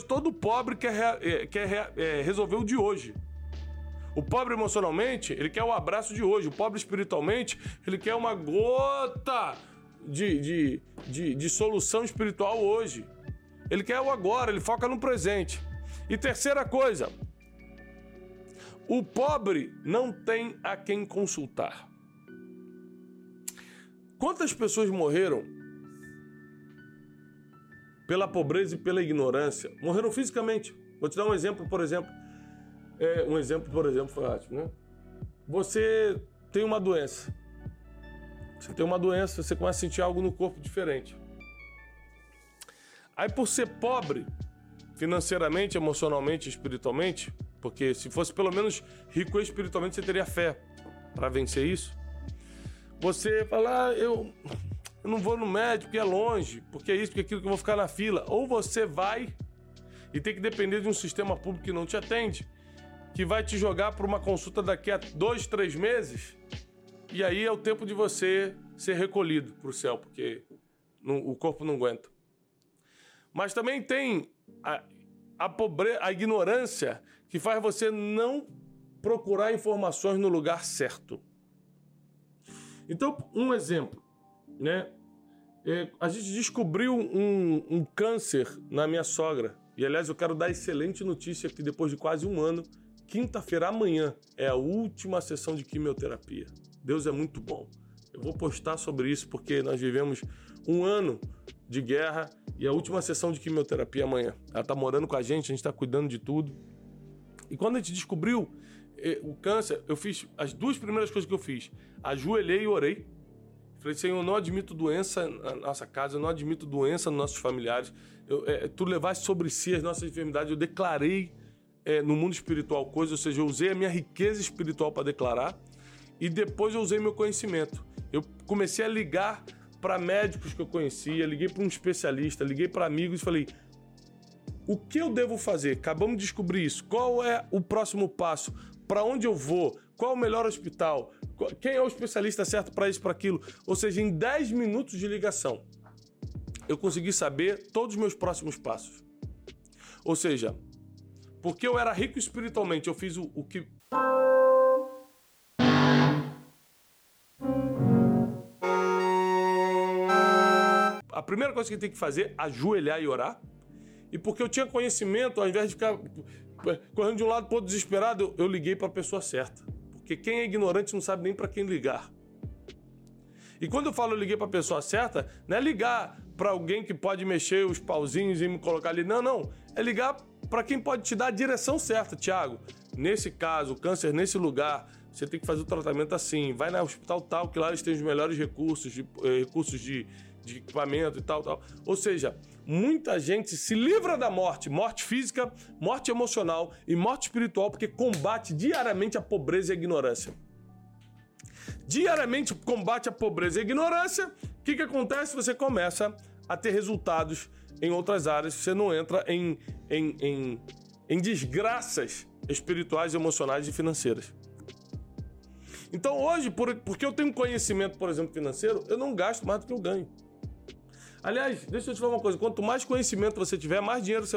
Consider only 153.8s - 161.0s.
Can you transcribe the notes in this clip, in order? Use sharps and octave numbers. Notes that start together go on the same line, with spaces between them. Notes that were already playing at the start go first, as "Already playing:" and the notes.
C4 D4 C5
D3 B3
C2 C4 C#4
F1 A#2 C#3 F#3 G#3 A#3
F#3 G#4 A#4
A#5
G#3 G5 E6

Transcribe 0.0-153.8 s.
Todo pobre quer, é, quer é, resolver o de hoje. O pobre emocionalmente, ele quer o abraço de hoje. O pobre espiritualmente, ele quer uma gota de, de, de, de solução espiritual hoje. Ele quer o agora, ele foca no presente. E terceira coisa, o pobre não tem a quem consultar. Quantas pessoas morreram pela pobreza e pela ignorância? Morreram fisicamente. Vou te dar um exemplo, por exemplo. É, um exemplo, por exemplo, foi ótimo, né? Você tem uma doença. Você tem uma doença, você começa a sentir algo no corpo diferente. Aí, por ser pobre, financeiramente, emocionalmente, espiritualmente, porque se fosse pelo menos rico espiritualmente, você teria fé para vencer isso. Você fala, ah, eu, eu não vou no médico porque é longe, porque é isso, porque é aquilo que eu vou ficar na fila. Ou você vai e tem que depender de um sistema público que não te atende que vai te jogar para uma consulta daqui a dois, três meses, e aí é o tempo de você ser recolhido para o céu, porque o corpo não aguenta. Mas também tem a, a, pobre, a ignorância que faz você não procurar informações no lugar certo. Então, um exemplo, né? É, a gente descobriu um, um câncer na minha sogra. E aliás, eu quero dar excelente notícia que depois de quase um ano Quinta-feira, amanhã, é a última sessão de quimioterapia. Deus é muito bom. Eu vou postar sobre isso porque nós vivemos um ano de guerra e a última sessão de quimioterapia amanhã. Ela está morando com a gente, a gente está cuidando de tudo. E quando a gente descobriu eh, o câncer, eu fiz as duas primeiras coisas que eu fiz: ajoelhei e orei. Falei, Senhor, eu não admito doença na nossa casa, eu não admito doença nos nossos familiares. Eu, é, tu levaste sobre si as nossas enfermidades. Eu declarei é, no mundo espiritual coisas, ou seja, eu usei a minha riqueza espiritual para declarar e depois eu usei meu conhecimento. Eu comecei a ligar para médicos que eu conhecia, liguei para um especialista, liguei para amigos e falei: o que eu devo fazer? Acabamos de descobrir isso. Qual é o próximo passo? Para onde eu vou? Qual é o melhor hospital? Quem é o especialista certo para isso, para aquilo? Ou seja, em 10 minutos de ligação, eu consegui saber todos os meus próximos passos. Ou seja, porque eu era rico espiritualmente, eu fiz o, o que.